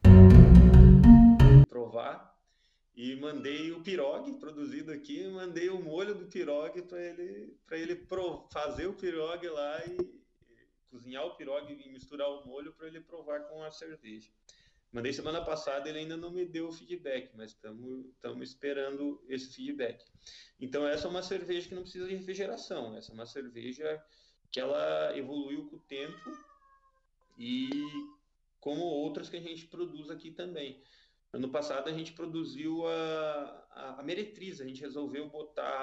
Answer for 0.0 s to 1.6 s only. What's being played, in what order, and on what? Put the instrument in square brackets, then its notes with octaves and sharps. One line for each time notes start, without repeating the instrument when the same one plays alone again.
[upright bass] F#2
B1 F3
B1
C#3 F#3
A#3
C#3 D4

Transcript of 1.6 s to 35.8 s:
provar. E mandei o pirog produzido aqui, mandei o molho do pirog para ele, para ele pro, fazer o pirog lá e, cozinhar o pirogue e misturar o molho para ele provar com a cerveja. Mandei semana passada, ele ainda não me deu o feedback, mas estamos esperando esse feedback. Então, essa é uma cerveja que não precisa de refrigeração. Essa é uma cerveja que ela evoluiu com o tempo e como outras que a gente produz aqui também. Ano passado a gente produziu a, a, a, meretriz, a gente resolveu botar